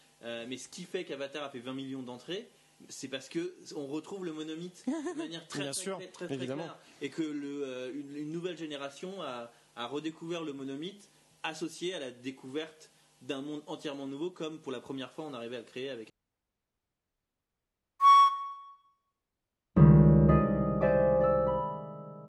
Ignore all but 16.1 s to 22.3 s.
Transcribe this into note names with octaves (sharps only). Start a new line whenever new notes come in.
C#6
C#2 D#3 G3
C2 G#4 D5 D#5 B6
C5 D5 E5 G#5 D6
D5 E6
B5